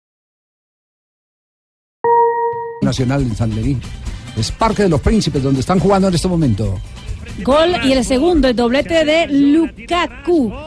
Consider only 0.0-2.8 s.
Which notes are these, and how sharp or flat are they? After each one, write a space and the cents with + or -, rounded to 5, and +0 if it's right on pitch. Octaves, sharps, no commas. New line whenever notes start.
A#4 +0 A#5 +15